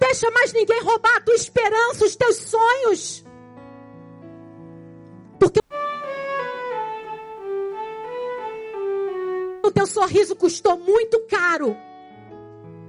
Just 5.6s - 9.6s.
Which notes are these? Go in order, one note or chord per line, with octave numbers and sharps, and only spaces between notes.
D5
C#5
B4
A4
A4
G4
A4
B4
A4
G4
F#4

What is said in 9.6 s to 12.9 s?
o teu sorriso custou muito caro.